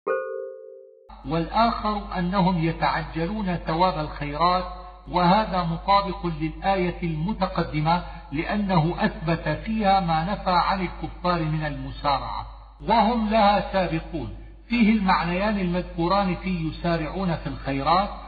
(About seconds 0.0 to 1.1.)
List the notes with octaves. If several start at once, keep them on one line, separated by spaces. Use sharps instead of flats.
G4 A4 A#4 C5